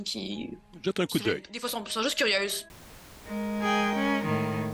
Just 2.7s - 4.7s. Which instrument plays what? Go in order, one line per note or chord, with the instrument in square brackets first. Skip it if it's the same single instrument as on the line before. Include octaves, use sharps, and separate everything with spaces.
[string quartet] G#3 A#4
[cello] G#4 G5
C#4
A2 D#3